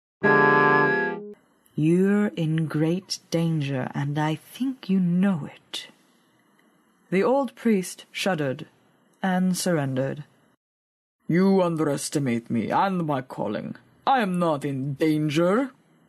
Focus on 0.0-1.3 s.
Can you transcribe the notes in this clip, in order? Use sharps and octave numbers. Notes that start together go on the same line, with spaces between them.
D3 F3 G#3 B3 G4 G#6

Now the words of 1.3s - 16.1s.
You're in great danger, and I think you know it. The old priest shuddered and surrendered. You underestimate me and my calling. I am not in danger.